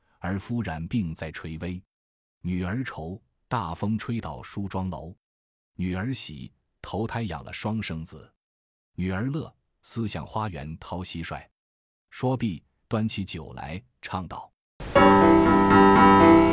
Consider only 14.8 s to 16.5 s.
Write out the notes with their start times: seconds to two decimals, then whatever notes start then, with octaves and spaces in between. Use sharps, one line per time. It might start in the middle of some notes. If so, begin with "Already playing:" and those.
14.95 G2 C#5
15.21 E3
15.45 G2
15.70 G2
15.96 G2
16.20 E3